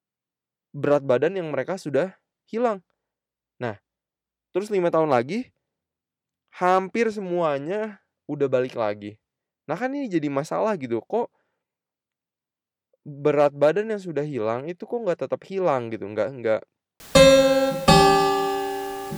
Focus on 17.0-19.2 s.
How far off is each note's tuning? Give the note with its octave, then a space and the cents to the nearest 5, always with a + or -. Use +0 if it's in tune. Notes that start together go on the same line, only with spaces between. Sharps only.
C#4 -45 C5 +0
C#4 +45 G4 +5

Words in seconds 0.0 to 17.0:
berat badan yang mereka sudah hilang. Nah, terus lima tahun lagi hampir semuanya udah balik lagi. Nah kan ini jadi masalah gitu, kok berat badan yang sudah hilang itu kok nggak tetap hilang gitu, nggak nggak